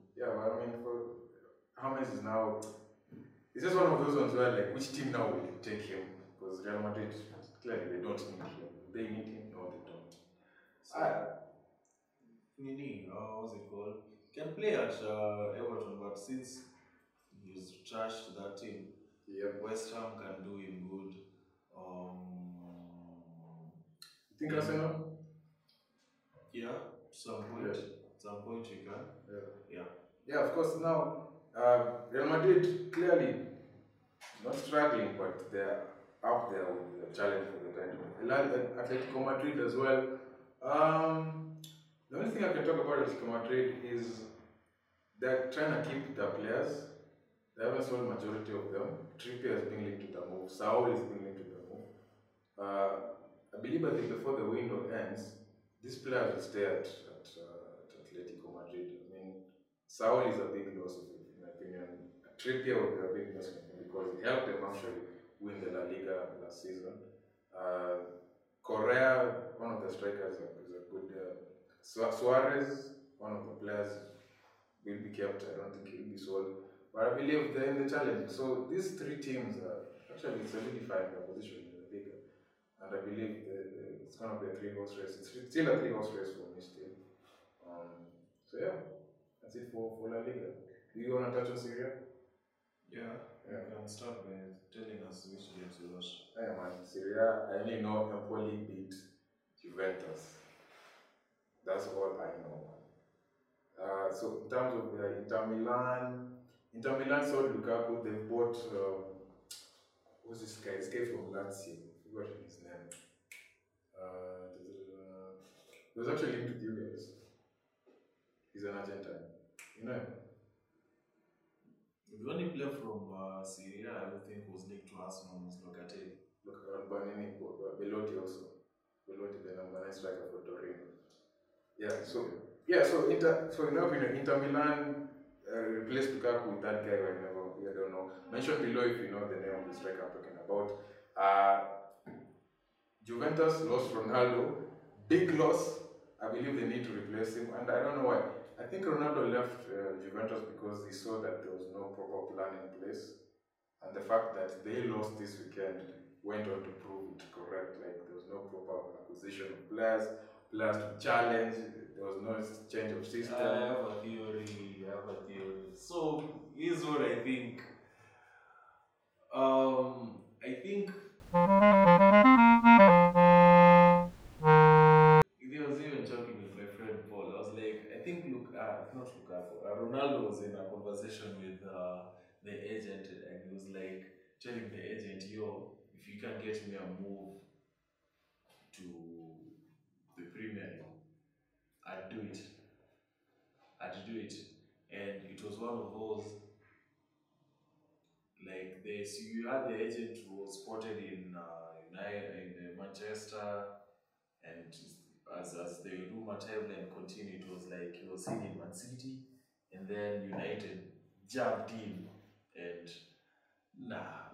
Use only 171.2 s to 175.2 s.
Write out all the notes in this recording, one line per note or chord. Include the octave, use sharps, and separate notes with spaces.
F3
G3
G#3
G3
F3
G3
G#3
C4
A#3
A#3
G3
F3
F3
D#3